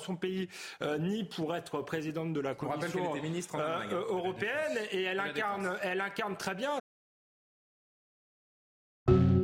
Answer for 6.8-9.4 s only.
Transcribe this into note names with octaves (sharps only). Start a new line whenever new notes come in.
F#2 C3 F#4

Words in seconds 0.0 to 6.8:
son pays, euh, ni pour être présidente de la Commission euh, européenne. Et elle incarne, elle incarne très bien